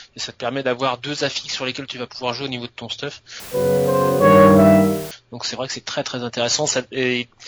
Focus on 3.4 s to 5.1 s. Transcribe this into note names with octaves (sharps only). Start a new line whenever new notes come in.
F#2 C#3 F#3 B3 B4
C5
G2 D#3 G3 A#3 C#5
E5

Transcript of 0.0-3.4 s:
Et ça te permet d'avoir deux affixes sur lesquels tu vas pouvoir jouer au niveau de ton stuff.